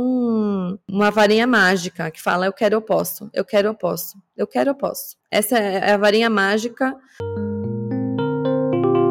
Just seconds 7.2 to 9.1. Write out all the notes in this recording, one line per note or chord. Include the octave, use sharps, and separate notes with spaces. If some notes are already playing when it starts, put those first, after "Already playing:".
Already playing: G2 A#4
G#3
A#2
C4
D3 A#4
C4 C5
A#2 F4
G4
F4